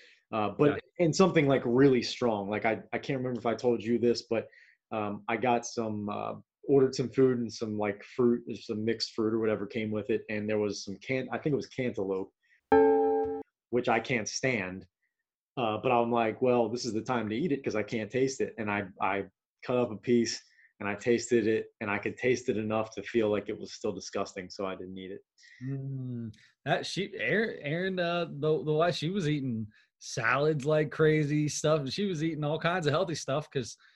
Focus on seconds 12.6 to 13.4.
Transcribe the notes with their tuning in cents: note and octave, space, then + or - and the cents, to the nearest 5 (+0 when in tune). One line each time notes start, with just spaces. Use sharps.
C#4 -5 A4 +0 G5 +35